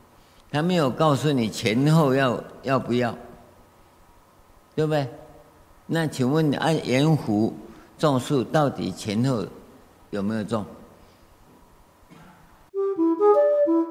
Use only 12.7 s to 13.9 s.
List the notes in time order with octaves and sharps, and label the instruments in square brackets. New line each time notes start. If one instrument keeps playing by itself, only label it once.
[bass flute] G4
E4
G#4
D5
E4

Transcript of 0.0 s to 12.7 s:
他没有告诉你前后要要不要，对不对？那请问你按盐湖种树到底前后有没有种？